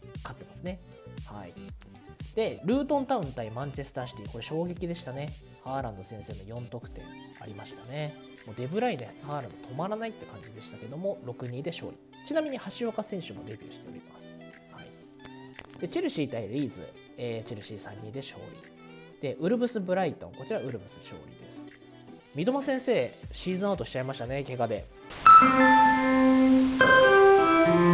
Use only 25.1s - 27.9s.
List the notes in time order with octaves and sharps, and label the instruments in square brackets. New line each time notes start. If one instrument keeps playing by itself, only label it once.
[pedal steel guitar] E6
C4
A5
C4
C5
G4
E4
F3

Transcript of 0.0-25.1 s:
勝ってますね。はい。でルートンタウン対マンチェスターシティこれ衝撃でしたね。ハーランド先生の4得点 ありましたね。もうデブライでハーランド止まらないって感じでしたけども6-2で勝利。ちなみに橋岡選手もデビューしております、はい、でチェルシー対リーズ、えー、チェルシー3-2で勝利。でウルブス・ブライトン。こちらウルブス勝利です。三笘先生シーズンアウトしちゃいましたね怪我で、